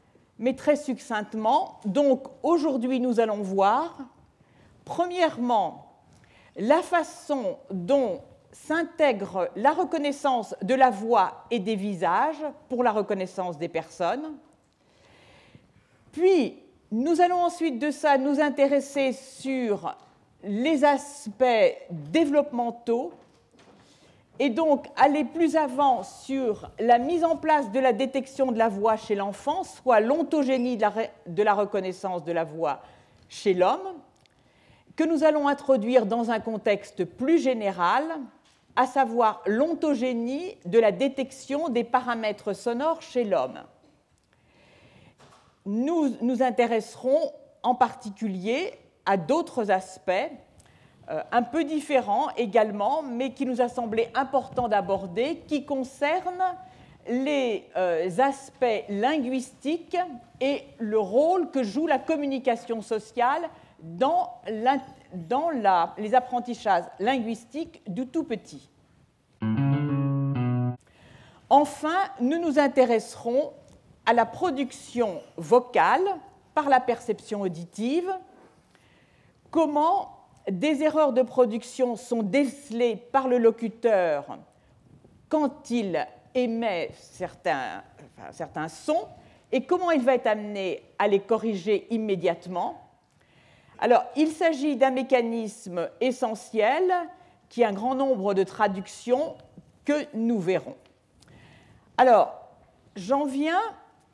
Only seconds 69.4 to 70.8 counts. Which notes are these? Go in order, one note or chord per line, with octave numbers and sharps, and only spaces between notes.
A2
C#3
D3
C#3
B2